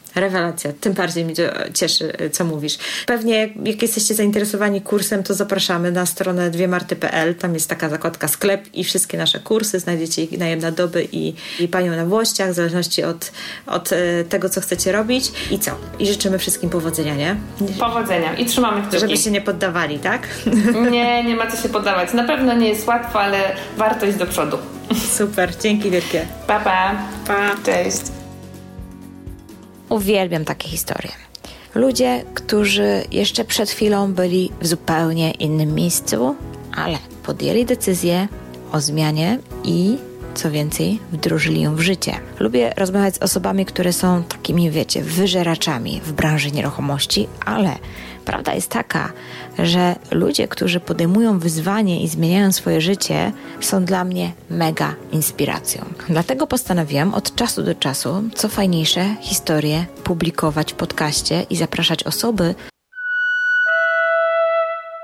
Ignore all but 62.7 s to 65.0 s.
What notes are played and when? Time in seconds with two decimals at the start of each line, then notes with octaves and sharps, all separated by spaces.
62.95 F#6
63.68 E5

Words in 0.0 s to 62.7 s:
Rewelacja. Tym bardziej mnie cieszy, co mówisz. Pewnie jak jesteście zainteresowani kursem, to zapraszamy na stronę dwiemarty.pl. Tam jest taka zakładka sklep i wszystkie nasze kursy. Znajdziecie ich najem na doby i, i panią na włościach, w zależności od, od e, tego, co chcecie robić. I co? I życzymy wszystkim powodzenia, nie? Powodzenia. I trzymamy kciuki. Żeby się nie poddawali, tak? Nie, nie ma co się poddawać. Na pewno nie jest łatwo, ale warto iść do przodu. Super. Dzięki wielkie. Pa, pa. Pa. Cześć. Uwielbiam takie historie. Ludzie, którzy jeszcze przed chwilą byli w zupełnie innym miejscu, ale podjęli decyzję o zmianie i co więcej, wdrożyli ją w życie. Lubię rozmawiać z osobami, które są takimi, wiecie, wyżeraczami w branży nieruchomości, ale prawda jest taka, że ludzie, którzy podejmują wyzwanie i zmieniają swoje życie, są dla mnie mega inspiracją. Dlatego postanowiłam od czasu do czasu, co fajniejsze, historie publikować w podcaście i zapraszać osoby,